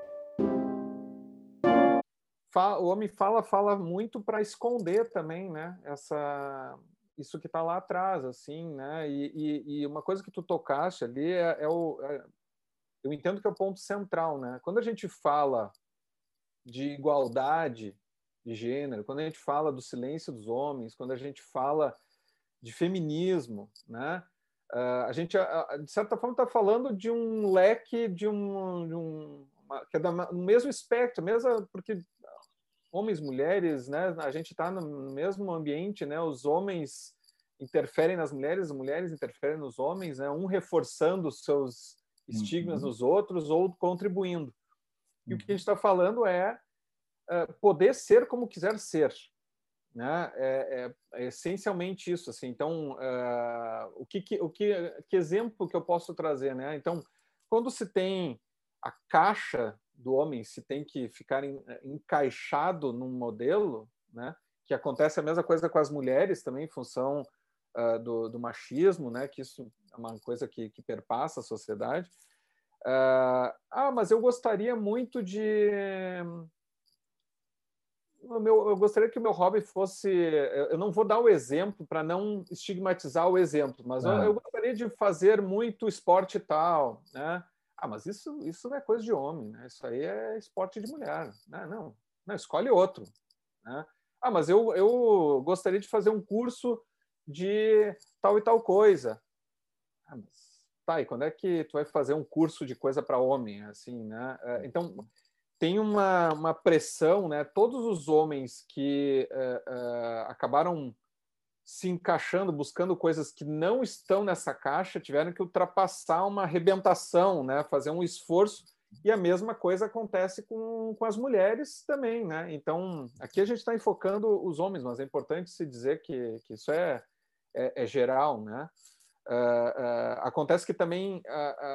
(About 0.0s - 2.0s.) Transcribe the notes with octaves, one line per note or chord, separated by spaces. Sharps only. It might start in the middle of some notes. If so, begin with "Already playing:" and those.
Already playing: D5
G#3 C4 E4 G4
A#3 C#4 F4 D5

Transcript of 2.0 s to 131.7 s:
fala, o homem fala, fala muito para esconder também, né? Essa, isso que está lá atrás, assim, né? E, e, uma coisa que tu tocaste ali é, é o... É, eu entendo que é o ponto central, né? Quando a gente fala de igualdade de gênero, quando a gente fala do silêncio dos homens, quando a gente fala de feminismo, né? Uh, a gente, uh, de certa forma, está falando de um leque, de um, de um uma, que é no mesmo espectro, mesmo porque homens, mulheres, né? A gente está no mesmo ambiente, né? Os homens interferem nas mulheres, as mulheres interferem nos homens, né? Um reforçando os seus estigmas uhum. nos outros ou contribuindo. E o que a gente está falando é poder ser como quiser ser. Né? É, é, é essencialmente isso. Assim. Então, uh, o, que, que, o que, que exemplo que eu posso trazer? Né? Então, quando se tem a caixa do homem, se tem que ficar em, encaixado num modelo, né? que acontece a mesma coisa com as mulheres também, em função uh, do, do, machismo, né? que isso é uma coisa que, que perpassa a sociedade. Uh, ah, mas eu gostaria muito de meu, eu gostaria que o meu hobby fosse. Eu não vou dar o exemplo para não estigmatizar o exemplo, mas eu, eu, gostaria de fazer muito esporte tal, né? Ah, mas isso, isso não é coisa de homem, né? Isso aí é esporte de mulher. Né? Não, não, escolhe outro. Né? Ah, mas eu, eu gostaria de fazer um curso de tal e tal coisa. Ah, mas tá, e quando é que tu vai fazer um curso de coisa para homem, assim, né? É, então, tem uma, uma pressão, né? Todos os homens que uh, uh, acabaram se encaixando, buscando coisas que não estão nessa caixa, tiveram que ultrapassar uma arrebentação, né? Fazer um esforço. E a mesma coisa acontece com, com as mulheres também, né? Então, aqui a gente está enfocando os homens, mas é importante se dizer que, que isso é, é, é geral, né? Uh, acontece que também